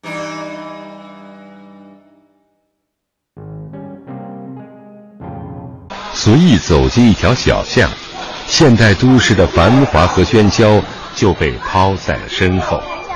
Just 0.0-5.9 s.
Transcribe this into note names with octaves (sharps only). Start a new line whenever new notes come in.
G2 E3 D#4
G#1
G3 C#4
C3 G3 A#3 C4
G#3 G#4
B1 F2 A2 C#3 F4 G5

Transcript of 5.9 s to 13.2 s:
随意走进一条小巷，现代都市的繁华和喧嚣就被抛在了身后。